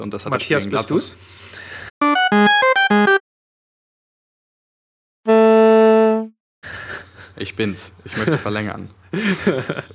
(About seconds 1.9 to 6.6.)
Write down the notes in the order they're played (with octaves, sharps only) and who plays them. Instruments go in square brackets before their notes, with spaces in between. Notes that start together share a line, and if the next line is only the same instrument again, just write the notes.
[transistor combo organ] D4
F#5
G#3
G#5
C5
G5
G#3
G4
[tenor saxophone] A3